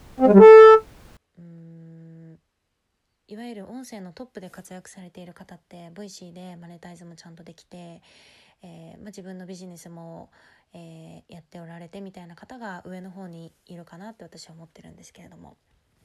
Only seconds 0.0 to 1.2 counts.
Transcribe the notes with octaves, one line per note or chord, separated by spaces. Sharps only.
C4
G#3
G3
A4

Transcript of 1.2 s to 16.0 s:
うん いわゆる音声のトップで活躍されている方って Voicy でマネタイズもちゃんとできて、えー、まあ、自分のビジネスも、えー、やっておられてみたいな方が上の方にいるかなって私は思ってるんですけれども。